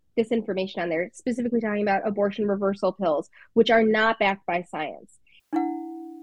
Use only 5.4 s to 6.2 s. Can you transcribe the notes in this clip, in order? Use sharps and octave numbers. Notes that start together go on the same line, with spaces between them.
D4 E4 F#5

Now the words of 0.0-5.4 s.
disinformation on there specifically talking about abortion reversal pills which are not backed by science